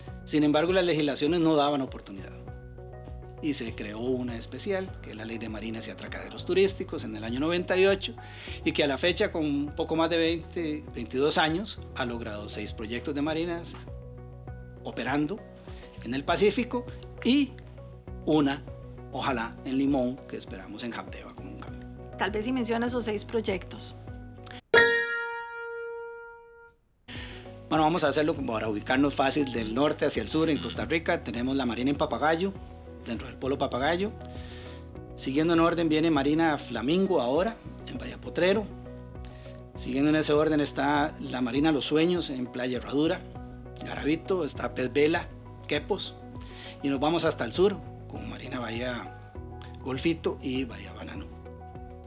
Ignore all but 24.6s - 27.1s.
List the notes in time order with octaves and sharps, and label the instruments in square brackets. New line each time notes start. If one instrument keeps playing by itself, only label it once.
[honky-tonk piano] A#4 G#6 A#6